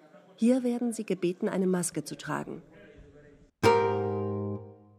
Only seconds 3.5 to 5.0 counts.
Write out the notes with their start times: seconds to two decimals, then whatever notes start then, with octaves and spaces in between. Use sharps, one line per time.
3.63 G#2 G4 A#4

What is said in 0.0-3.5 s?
Hier werden sie gebeten, eine Maske zu tragen.